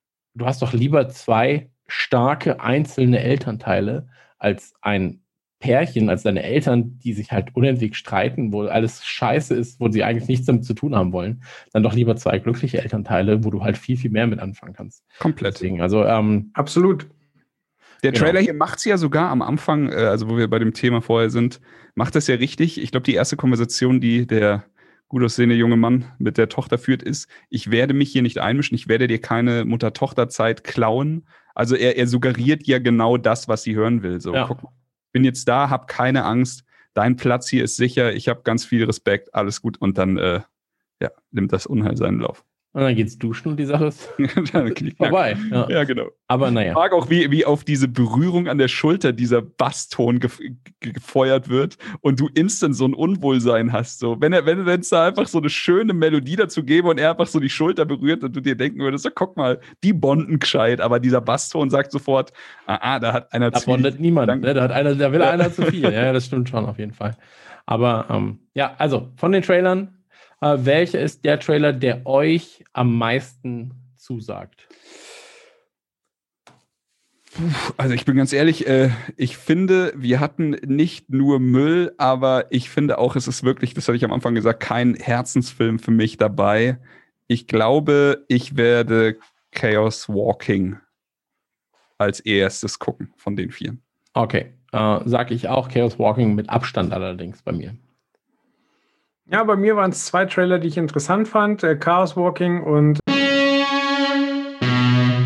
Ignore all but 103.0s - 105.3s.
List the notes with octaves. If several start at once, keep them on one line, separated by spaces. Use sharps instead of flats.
C#4
B2